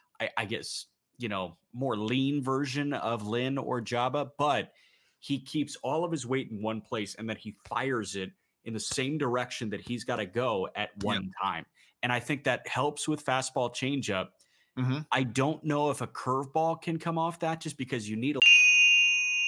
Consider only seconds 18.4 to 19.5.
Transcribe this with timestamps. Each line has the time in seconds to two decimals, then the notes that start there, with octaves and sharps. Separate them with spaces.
18.42 D#7 F7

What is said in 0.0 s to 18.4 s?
I, I guess, you know, more lean version of Lynn or Joba, but he keeps all of his weight in one place and then he fires it in the same direction that he's got to go at one time. And I think that helps with fastball changeup Mm-hmm. I don't know if a curveball can come off that just because you need a